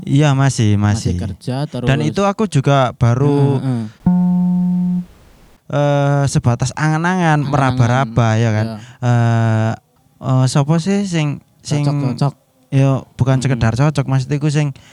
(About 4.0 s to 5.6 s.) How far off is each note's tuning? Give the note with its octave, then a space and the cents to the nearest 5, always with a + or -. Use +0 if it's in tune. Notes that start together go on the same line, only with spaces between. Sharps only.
F3 +45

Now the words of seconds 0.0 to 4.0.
Iya masih masih. kerja terus Dan itu aku juga baru Heeh, heeh.